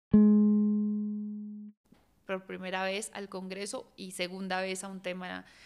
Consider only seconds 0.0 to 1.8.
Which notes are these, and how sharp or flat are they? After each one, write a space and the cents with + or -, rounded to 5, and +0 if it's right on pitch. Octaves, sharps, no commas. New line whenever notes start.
G#3 +15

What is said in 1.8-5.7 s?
por primera vez al Congreso y segunda vez a un tema